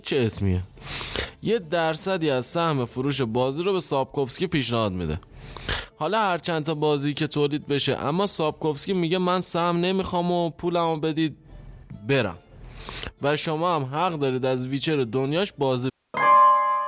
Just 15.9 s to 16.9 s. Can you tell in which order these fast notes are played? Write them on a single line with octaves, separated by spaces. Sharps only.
D#5 C6 G#5 D5